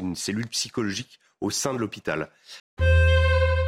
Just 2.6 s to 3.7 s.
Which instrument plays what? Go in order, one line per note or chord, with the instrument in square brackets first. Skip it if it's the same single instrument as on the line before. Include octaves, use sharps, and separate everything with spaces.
[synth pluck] E2 [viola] C5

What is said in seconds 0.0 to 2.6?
une cellule psychologique au sein de l'hôpital.